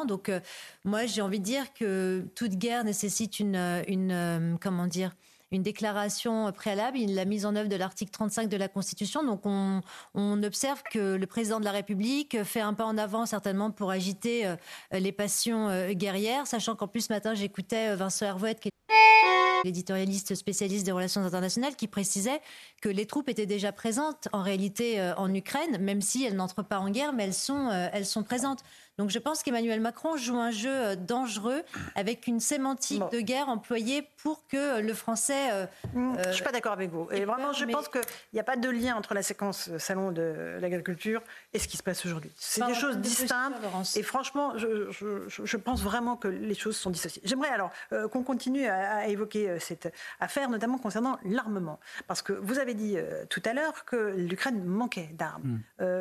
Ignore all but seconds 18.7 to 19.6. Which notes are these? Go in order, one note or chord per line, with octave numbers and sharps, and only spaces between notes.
A4 D#7
F#4 C5